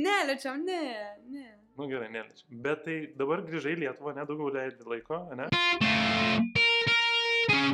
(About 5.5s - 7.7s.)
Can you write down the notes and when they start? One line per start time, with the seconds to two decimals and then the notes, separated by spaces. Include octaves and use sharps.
5.53 F4
5.81 A3 F4
6.56 A#4
6.87 A#4
7.49 C#4 G#4